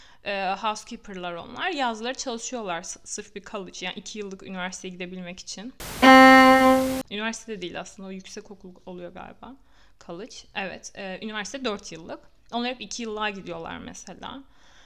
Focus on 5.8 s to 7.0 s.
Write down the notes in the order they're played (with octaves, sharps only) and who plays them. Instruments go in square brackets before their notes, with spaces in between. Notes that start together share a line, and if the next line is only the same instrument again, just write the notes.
[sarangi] C4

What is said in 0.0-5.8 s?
e, housekeeper'lar onlar. Yazları çalışıyorlar sırf bir college yani iki yıllık üniversiteye gidebilmek için.